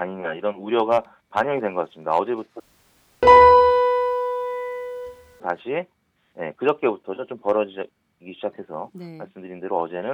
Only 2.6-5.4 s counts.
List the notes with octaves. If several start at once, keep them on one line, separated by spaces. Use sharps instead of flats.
B4 B5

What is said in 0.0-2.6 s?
아니냐 이런 우려가 반영이 된것 같습니다. 어제부터